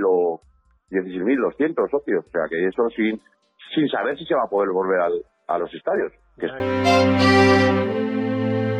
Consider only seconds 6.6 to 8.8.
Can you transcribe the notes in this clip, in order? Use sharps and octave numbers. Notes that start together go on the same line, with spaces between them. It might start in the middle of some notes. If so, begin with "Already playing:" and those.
Already playing: G2 G3 C4
C5 F5
G4
A2 A3 C4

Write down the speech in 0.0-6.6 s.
o 16.200 socios, o sea que eso sin, sin saber si se va a poder volver al- a los estadios, que Ya, ya,